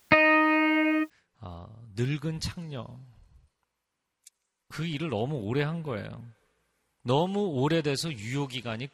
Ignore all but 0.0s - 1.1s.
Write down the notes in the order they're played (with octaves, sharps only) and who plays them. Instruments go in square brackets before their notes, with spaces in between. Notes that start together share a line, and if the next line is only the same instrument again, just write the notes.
[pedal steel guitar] D#4 D#5